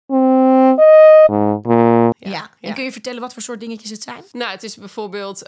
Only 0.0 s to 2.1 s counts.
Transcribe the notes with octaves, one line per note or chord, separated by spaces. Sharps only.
C4
D#5
G#2
A#2